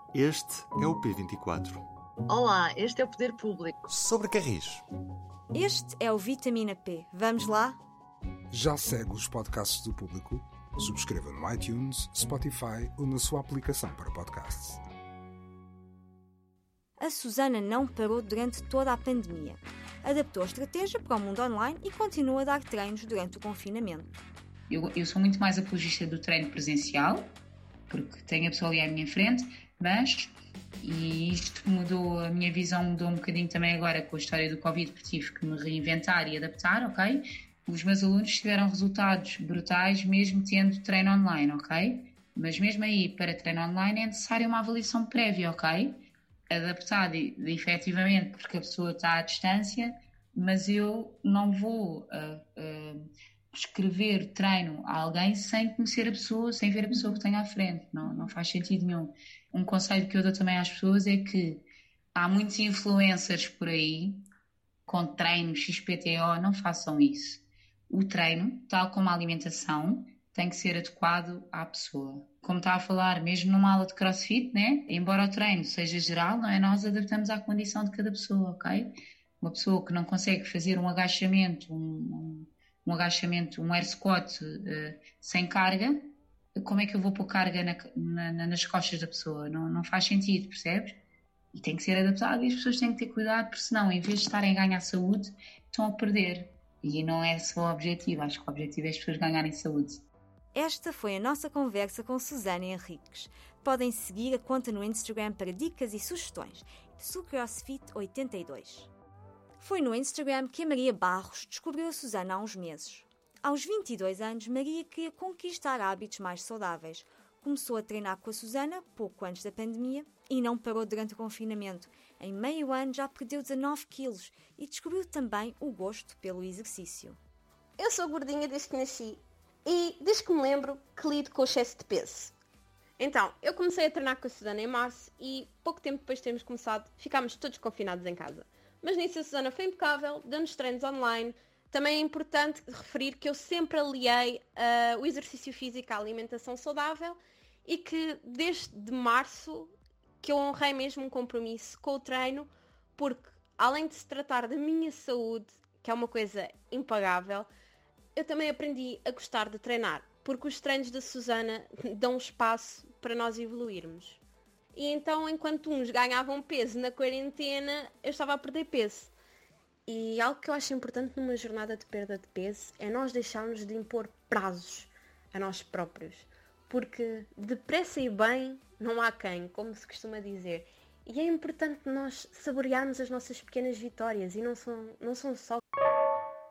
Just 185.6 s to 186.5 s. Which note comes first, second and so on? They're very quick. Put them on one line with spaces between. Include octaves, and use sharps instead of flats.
C#6 C#5 D#5 A5